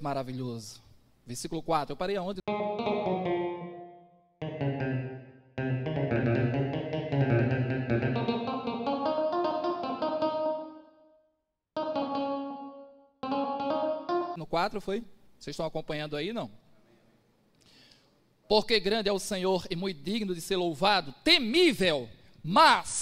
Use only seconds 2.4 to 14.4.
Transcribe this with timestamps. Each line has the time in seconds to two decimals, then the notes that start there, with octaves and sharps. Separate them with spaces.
2.48 G#3
2.79 A#3
2.86 G#3
3.06 F#3
3.25 F3
4.42 D#3
4.61 C#3
4.80 C3
5.58 C3
5.86 D#3
5.96 C#3
6.11 A#2
6.16 C3
6.26 A#2
6.35 C3
6.54 C#3
6.73 D#3
6.93 D#3
7.12 C#3
7.21 C3
7.30 A#2
7.39 C3
7.51 C3
7.70 C3
7.90 A#2
8.02 C3
8.16 A#3
8.28 A#3
8.47 C4
8.67 A#3
8.87 C#4
9.06 D#4
9.33 F4
9.44 D#4
9.64 F4
9.83 C4
10.02 D#4
10.22 D#4
11.77 D#4
11.96 C#4
12.15 C#4
13.23 C4
13.31 C#4
13.60 C#4
13.70 D#4
14.09 F4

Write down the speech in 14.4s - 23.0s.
No 4 foi? Vocês estão acompanhando aí, não? Porque grande é o Senhor e muito digno de ser louvado, temível, mas